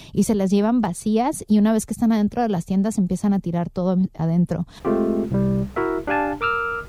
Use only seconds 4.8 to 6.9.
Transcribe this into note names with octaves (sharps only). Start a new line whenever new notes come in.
G#3 A3 C4 F4 G4
C2 G3
E4 F#4 A#4 E5
D4 G4 F5 G#5 A5
A#4 D6 E6 F6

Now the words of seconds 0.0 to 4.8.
y se las llevan vacías y una vez que están adentro de las tiendas empiezan a tirar todo adentro.